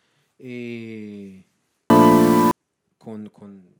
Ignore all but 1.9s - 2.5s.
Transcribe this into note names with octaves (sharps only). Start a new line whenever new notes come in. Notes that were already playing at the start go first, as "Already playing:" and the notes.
Already playing: A#2 F3 A3 D4 A5 B5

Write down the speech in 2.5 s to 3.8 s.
con,